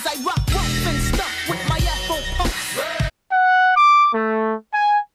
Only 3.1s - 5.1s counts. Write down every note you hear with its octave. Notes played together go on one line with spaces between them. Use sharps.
F#5
D6
A3
G#5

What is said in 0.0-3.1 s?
I rock rough and stuff with my Afro pumps.